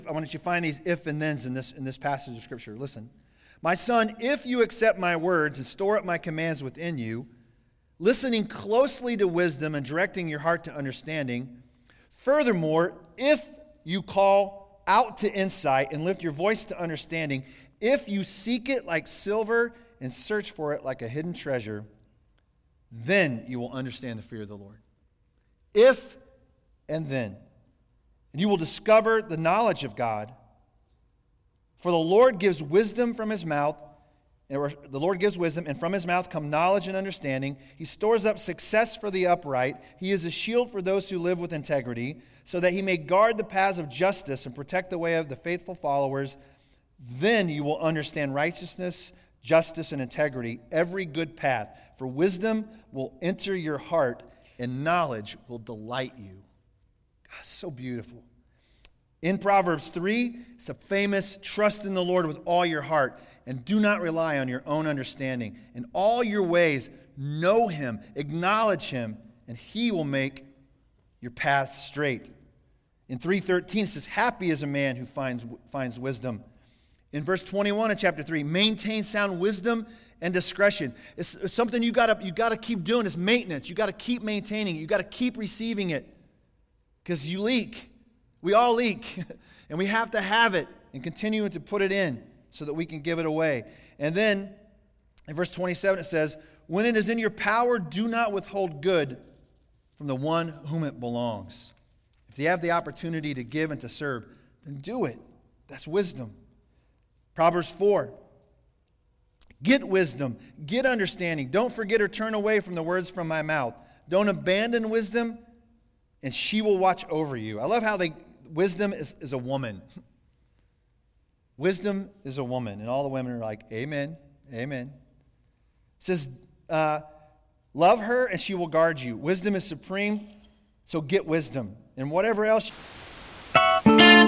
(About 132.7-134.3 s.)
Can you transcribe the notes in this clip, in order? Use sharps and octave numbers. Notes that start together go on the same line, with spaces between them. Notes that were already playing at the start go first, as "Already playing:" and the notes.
E5 F#5 C#6
A3 D4 A4
F4 F5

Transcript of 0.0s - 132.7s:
to, I want you to find these if and thens in this, in this passage of Scripture. Listen. My son, if you accept my words and store up my commands within you, listening closely to wisdom and directing your heart to understanding, furthermore, if you call out to insight and lift your voice to understanding, if you seek it like silver and search for it like a hidden treasure, then you will understand the fear of the Lord. If and then. And you will discover the knowledge of God. For the Lord gives wisdom from his mouth the Lord gives wisdom, and from his mouth come knowledge and understanding. He stores up success for the upright. He is a shield for those who live with integrity, so that he may guard the paths of justice and protect the way of the faithful followers. Then you will understand righteousness, justice, and integrity, every good path. For wisdom will enter your heart, and knowledge will delight you. God, so beautiful. In Proverbs 3, it's a famous trust in the Lord with all your heart and do not rely on your own understanding. In all your ways, know him, acknowledge him, and he will make your paths straight. In 3:13 it says happy is a man who finds finds wisdom. In verse 21 of chapter 3, maintain sound wisdom and discretion. It's, it's something you got to you got to keep doing. It's maintenance. You got to keep maintaining. You got to keep receiving it because you leak. We all leak, and we have to have it and continue to put it in so that we can give it away. And then in verse 27, it says, When it is in your power, do not withhold good from the one whom it belongs. If you have the opportunity to give and to serve, then do it. That's wisdom. Proverbs 4. Get wisdom, get understanding. Don't forget or turn away from the words from my mouth. Don't abandon wisdom and she will watch over you. I love how they, wisdom is, is a woman. wisdom is a woman. And all the women are like, Amen, Amen. It says, uh, Love her and she will guard you. Wisdom is supreme, so get wisdom. And whatever else